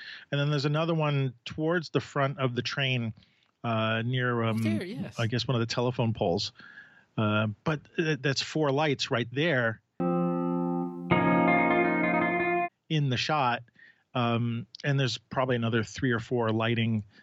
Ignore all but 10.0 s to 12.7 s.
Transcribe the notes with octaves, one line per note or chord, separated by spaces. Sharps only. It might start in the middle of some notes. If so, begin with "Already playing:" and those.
Already playing: F3 C4
F3 A#3 C#4 D#4
F4
D#4
F4
D#4
F4
D#4
F4
F4